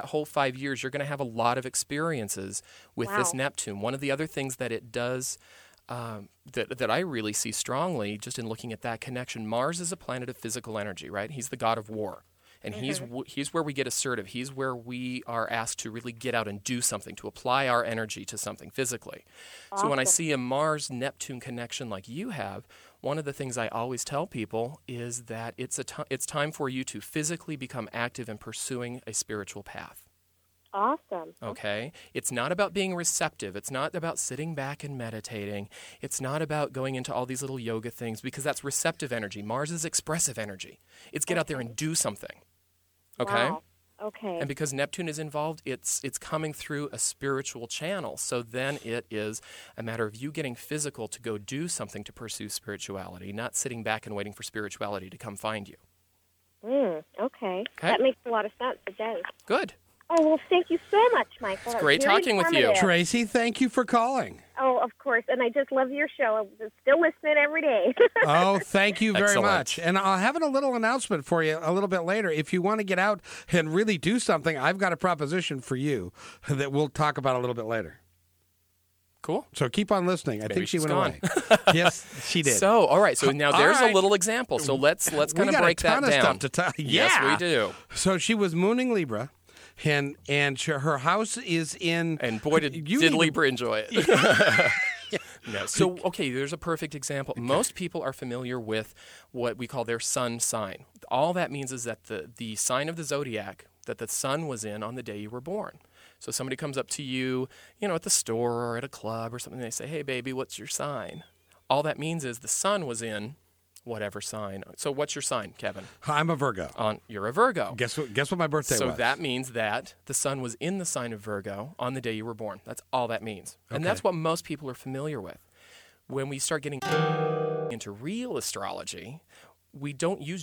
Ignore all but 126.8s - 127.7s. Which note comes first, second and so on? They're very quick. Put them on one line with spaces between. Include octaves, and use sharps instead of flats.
G4 F#3 E3 D#3